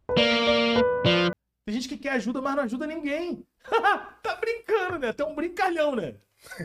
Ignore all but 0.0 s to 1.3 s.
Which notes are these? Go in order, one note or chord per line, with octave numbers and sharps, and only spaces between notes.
B4
A#3 D5
D5
B4
F3 D5